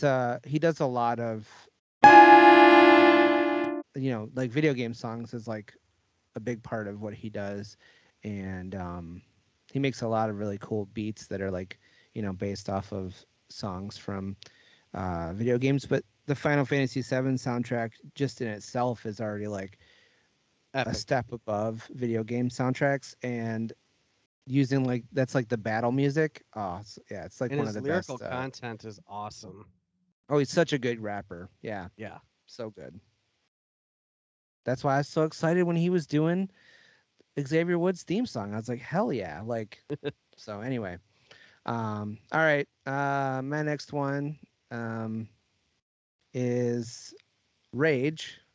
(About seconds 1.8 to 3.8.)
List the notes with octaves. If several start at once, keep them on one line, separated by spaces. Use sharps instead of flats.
D4 E4 F4 G#5